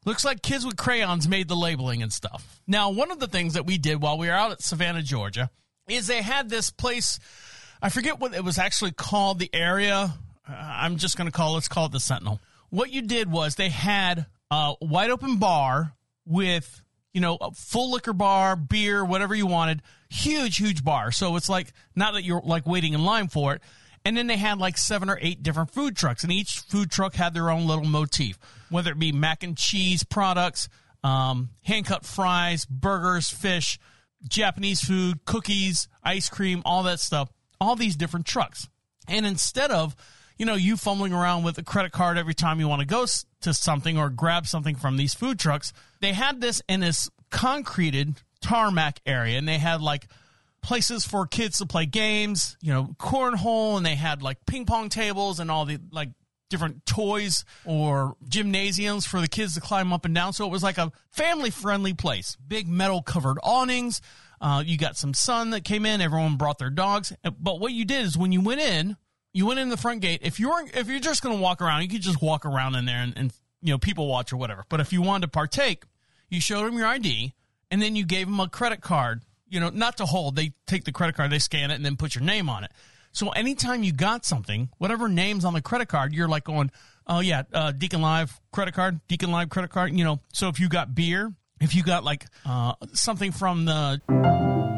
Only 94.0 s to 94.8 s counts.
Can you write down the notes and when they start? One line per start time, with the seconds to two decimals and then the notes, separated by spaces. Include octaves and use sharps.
94.09 C3 G3
94.24 F2 F5
94.39 C3 G3
94.55 A2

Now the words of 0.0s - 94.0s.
Looks like kids with crayons made the labeling and stuff. Now, one of the things that we did while we were out at Savannah, Georgia, is they had this place. I forget what it was actually called. The area. Uh, I'm just going to call let's call it the Sentinel. What you did was they had a wide open bar with you know a full liquor bar, beer, whatever you wanted. Huge, huge bar. So it's like not that you're like waiting in line for it. And then they had like seven or eight different food trucks, and each food truck had their own little motif, whether it be mac and cheese products, um, hand cut fries, burgers, fish, Japanese food, cookies, ice cream, all that stuff. All these different trucks. And instead of, you know, you fumbling around with a credit card every time you want to go to something or grab something from these food trucks, they had this in this concreted tarmac area, and they had like places for kids to play games, you know, cornhole, and they had like ping pong tables and all the like different toys or gymnasiums for the kids to climb up and down. So it was like a family friendly place. Big metal covered awnings. Uh, you got some sun that came in. Everyone brought their dogs. But what you did is when you went in, you went in the front gate. If you're if you're just going to walk around, you could just walk around in there and, and you know people watch or whatever. But if you wanted to partake, you showed them your ID and then you gave them a credit card you know, not to hold. They take the credit card, they scan it, and then put your name on it. So anytime you got something, whatever name's on the credit card, you're like going, oh yeah, uh, Deacon Live credit card, Deacon Live credit card. You know, so if you got beer, if you got like uh, something from the